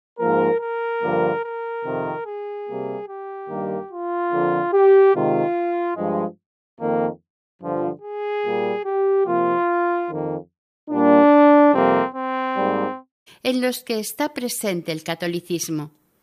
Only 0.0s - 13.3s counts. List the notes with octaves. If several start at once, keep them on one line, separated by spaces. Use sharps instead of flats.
G#2 F3 A#3 A#4
A#4
G2 D3 F3 A#3
A#4
F2 C3 D#3
G#4
C3 G3 A#3
G4
G2 D#3 G3 A#3
F4
F2 D3 F3 A#3
G4
C3 D#3 G#3 F4
G2 F3 G#3
F2 D#3 A#3
G2 D3 F3
G#4
A#2 G3 A#3
G4
C3 F3 A#3 F4
F2 D#3 A#3
A#2 G3 A#3 D4
F2 C3 G3 A#3 C4
C4
G#2 G3 A#3